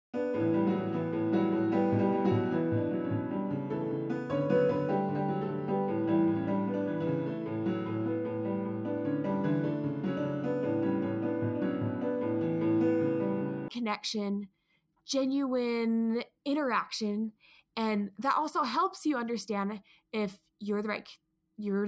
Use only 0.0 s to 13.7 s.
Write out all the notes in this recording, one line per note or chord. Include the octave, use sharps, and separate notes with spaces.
B3 D4
A2
E3 E4
G3
F#3 F#4
A2
E3 B3 E4
A2
F#3 G3 F#4
A2
G3 B3 G4
B2
G3 G4
G3
F#3 F#4
B2
E3 B3 E4
B2
D4
F#3
C#4
B2
G3 D4
C#3
E3 A3 A4
C#3
B3 B4
D3 C#4 C#5
F#3 B3 B4
D3 B3 B4
G3 A3 G4
D3
G3 G4
F#3
A3 A4
D3
G3 B3 G4
A2
E3 G3 E4
A2
C#4
G3 D4
B3
D4
E3
E3 E4
C#3
A3
A2
F#3
A2
B3
A2
G3
A2
B3 D4
D3 C#4
G3 D4
D3 E3 E4
A3 D4
C#3
F#3 C#4
D4
C#3
B3 D4
A2 D4
G3 C#4
A2 C#4
B3 D4
B2
D4
F#3 C#4
B2
B3 D4
A2
E3
A2
B3
C#3
G3
C#3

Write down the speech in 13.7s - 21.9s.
connection, genuine interaction, and that also helps you understand if you're the right you're